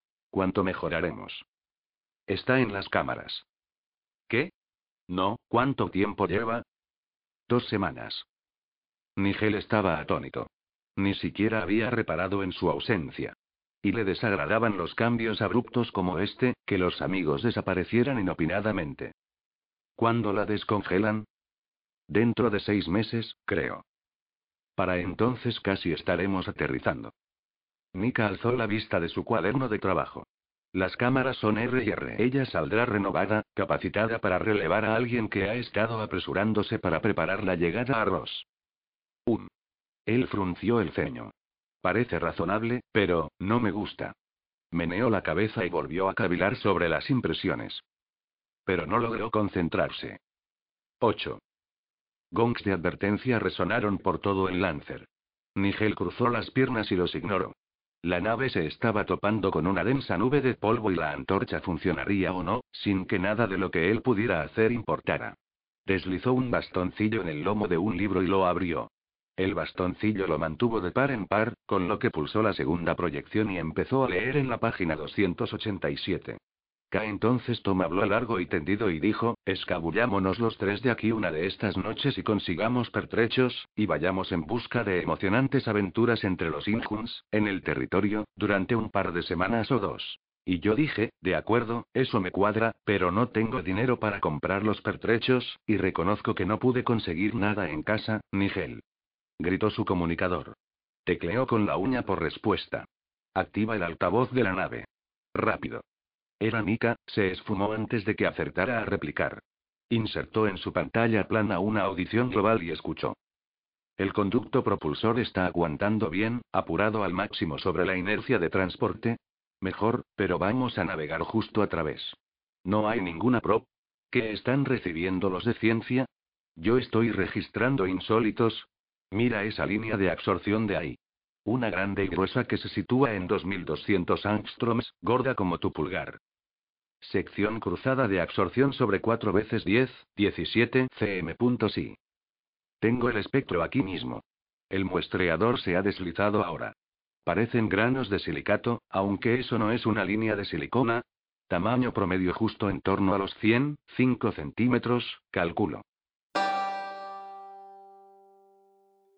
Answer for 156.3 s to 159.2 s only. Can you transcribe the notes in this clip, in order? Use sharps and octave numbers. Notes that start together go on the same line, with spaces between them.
G3 G4 D5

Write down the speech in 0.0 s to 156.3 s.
¿Cuánto mejoraremos? Está en las cámaras. ¿Qué? No, ¿cuánto tiempo lleva? Dos semanas. Nigel estaba atónito. Ni siquiera había reparado en su ausencia. Y le desagradaban los cambios abruptos como este, que los amigos desaparecieran inopinadamente. ¿Cuándo la descongelan? Dentro de seis meses, creo. Para entonces casi estaremos aterrizando. Mika alzó la vista de su cuaderno de trabajo. Las cámaras son R y R. Ella saldrá renovada, capacitada para relevar a alguien que ha estado apresurándose para preparar la llegada a Ross. Un. Él frunció el ceño. Parece razonable, pero, no me gusta. Meneó la cabeza y volvió a cavilar sobre las impresiones. Pero no logró concentrarse. 8. Gongs de advertencia resonaron por todo el Lancer. Nigel cruzó las piernas y los ignoró. La nave se estaba topando con una densa nube de polvo y la antorcha funcionaría o no, sin que nada de lo que él pudiera hacer importara. Deslizó un bastoncillo en el lomo de un libro y lo abrió. El bastoncillo lo mantuvo de par en par, con lo que pulsó la segunda proyección y empezó a leer en la página 287. K entonces Tom habló largo y tendido y dijo, escabullámonos los tres de aquí una de estas noches y consigamos pertrechos, y vayamos en busca de emocionantes aventuras entre los Inhuns, en el territorio, durante un par de semanas o dos. Y yo dije, de acuerdo, eso me cuadra, pero no tengo dinero para comprar los pertrechos, y reconozco que no pude conseguir nada en casa, ni gel gritó su comunicador. Tecleó con la uña por respuesta. Activa el altavoz de la nave. Rápido. Era Nika, se esfumó antes de que acertara a replicar. Insertó en su pantalla plana una audición global y escuchó. El conducto propulsor está aguantando bien, apurado al máximo sobre la inercia de transporte. Mejor, pero vamos a navegar justo a través. No hay ninguna prop. ¿Qué están recibiendo los de ciencia? Yo estoy registrando insólitos, Mira esa línea de absorción de ahí. Una grande y gruesa que se sitúa en 2200 angstroms, gorda como tu pulgar. Sección cruzada de absorción sobre 4 veces 10, 17 cm. Tengo el espectro aquí mismo. El muestreador se ha deslizado ahora. Parecen granos de silicato, aunque eso no es una línea de silicona. Tamaño promedio justo en torno a los 100, 5 centímetros, calculo.